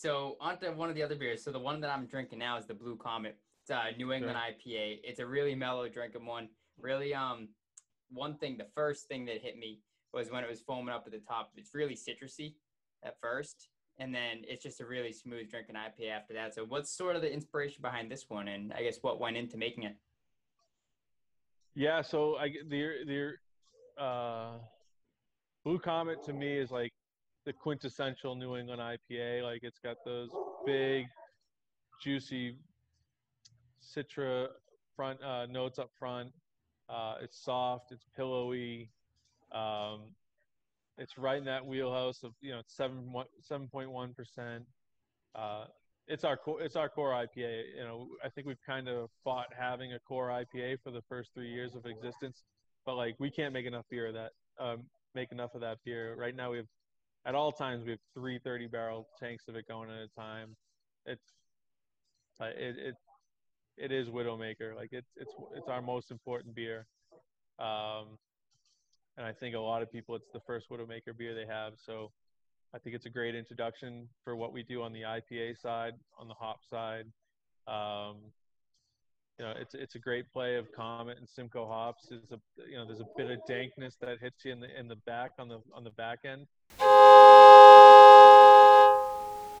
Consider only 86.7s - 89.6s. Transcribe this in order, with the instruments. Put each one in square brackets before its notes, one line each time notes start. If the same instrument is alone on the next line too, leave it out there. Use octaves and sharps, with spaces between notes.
[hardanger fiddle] G#4 C5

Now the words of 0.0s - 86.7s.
So on to one of the other beers. So the one that I'm drinking now is the Blue Comet. It's a New England sure. IPA. It's a really mellow drinking one. Really, um, one thing, the first thing that hit me was when it was foaming up at the top. It's really citrusy at first, and then it's just a really smooth drinking IPA after that. So, what's sort of the inspiration behind this one, and I guess what went into making it? Yeah, so I the the uh, Blue Comet to me is like the quintessential New England IPA. Like it's got those big, juicy citra front uh, notes up front. Uh, it's soft. It's pillowy. Um, it's right in that wheelhouse of you know seven seven point one percent. Uh, it's our core. It's our core IPA. You know, I think we've kind of fought having a core IPA for the first three years of existence, but like we can't make enough beer of that. Um, make enough of that beer. Right now we have, at all times we have three 30 barrel tanks of it going at a time. It's, uh, it, it it is Widowmaker. Like it's it's it's our most important beer. Um, and I think a lot of people, it's the first Widowmaker beer they have. So I think it's a great introduction for what we do on the IPA side, on the hop side. Um, you know, it's it's a great play of Comet and Simcoe hops. There's a you know there's a bit of dankness that hits you in the in the back on the on the back end.